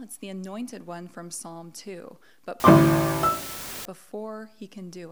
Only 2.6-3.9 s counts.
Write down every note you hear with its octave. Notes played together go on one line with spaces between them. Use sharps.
A1 D2 A2 E4 C6 D6
E6